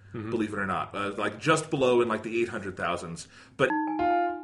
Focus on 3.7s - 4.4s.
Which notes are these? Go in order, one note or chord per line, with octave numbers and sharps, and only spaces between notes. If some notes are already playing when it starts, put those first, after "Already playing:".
Already playing: D#4
G#5
F4
G#5